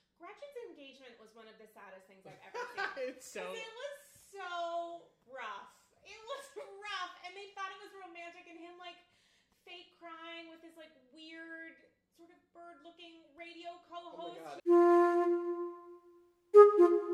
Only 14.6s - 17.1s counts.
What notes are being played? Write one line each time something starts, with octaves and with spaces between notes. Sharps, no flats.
F4
G#4
F4